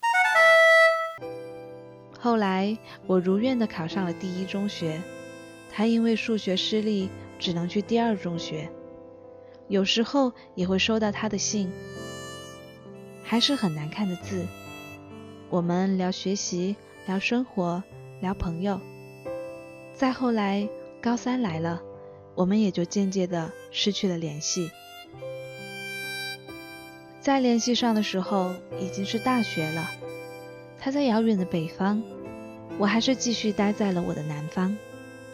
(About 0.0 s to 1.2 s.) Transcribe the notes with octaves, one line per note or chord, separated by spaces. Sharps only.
A#5
F#5
A5
E5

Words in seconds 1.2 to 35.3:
后来我如愿的考上了第一中学，他因为数学失利，只能去第二中学。有时候也会收到他的信，还是很难看的字。我们聊学习，聊生活，聊朋友。再后来高三来了，我们也就渐渐的失去了联系。再联系上的时候，已经是大学了，他在遥远的北方。我还是继续待在了我的南方，